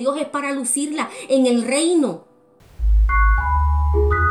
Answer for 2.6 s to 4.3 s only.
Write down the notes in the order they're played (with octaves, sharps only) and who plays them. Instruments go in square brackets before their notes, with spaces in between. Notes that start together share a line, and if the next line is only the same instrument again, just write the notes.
[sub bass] G#1
[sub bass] G#1 [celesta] C#6 F#6 C7
[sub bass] D2 [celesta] G#5 B5
[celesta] F4 G#4
[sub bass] E2 [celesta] D#6 F#6 B6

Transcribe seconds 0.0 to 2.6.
Dios, es para lucirla en el reino,